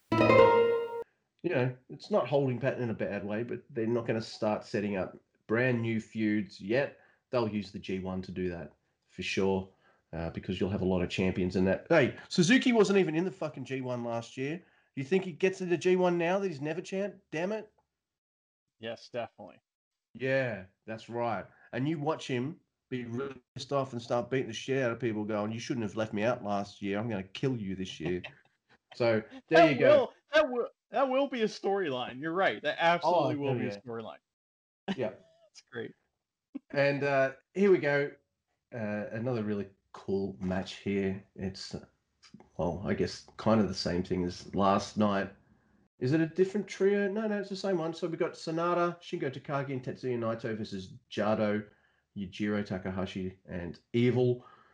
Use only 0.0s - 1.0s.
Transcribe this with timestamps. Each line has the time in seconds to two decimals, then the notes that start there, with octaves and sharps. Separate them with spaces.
0.12 E4
0.21 D#5
0.29 C5
0.38 A#4